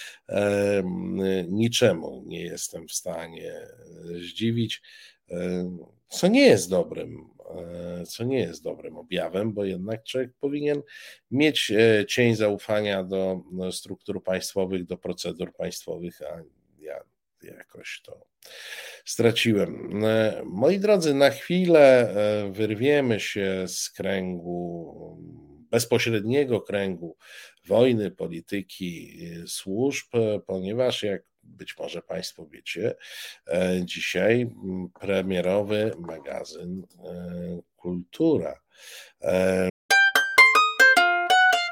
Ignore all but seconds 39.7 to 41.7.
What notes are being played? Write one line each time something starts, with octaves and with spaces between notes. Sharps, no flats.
G5
G6
C6
D#6
C5
F4
F#5
F5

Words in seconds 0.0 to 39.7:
e, niczemu nie jestem w stanie zdziwić, e, co nie jest dobrym, e, co nie jest dobrym objawem, bo jednak człowiek powinien mieć e, cień zaufania do struktur państwowych, do procedur państwowych, a jakoś to straciłem. E, moi drodzy, na chwilę e, wyrwiemy się z kręgu, bezpośredniego kręgu wojny, polityki, e, służb, ponieważ jak być może Państwo wiecie, dzisiaj premierowy magazyn Kultura.